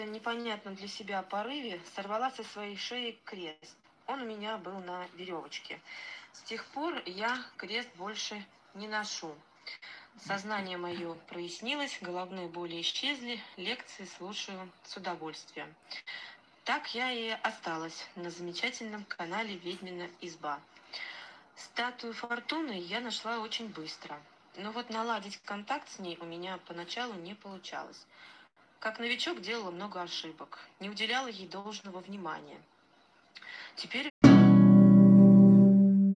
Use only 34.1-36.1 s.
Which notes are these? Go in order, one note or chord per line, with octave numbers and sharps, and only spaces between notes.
B2 E3 G3 C#4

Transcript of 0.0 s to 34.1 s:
непонятном для себя порыве сорвала со своей шеи крест. Он у меня был на веревочке. С тех пор я крест больше не ношу. Сознание мое прояснилось, головные боли исчезли, лекции слушаю с удовольствием. Так я и осталась на замечательном канале «Ведьмина изба». Статую Фортуны я нашла очень быстро. Но вот наладить контакт с ней у меня поначалу не получалось. Как новичок делала много ошибок, не уделяла ей должного внимания– Теперь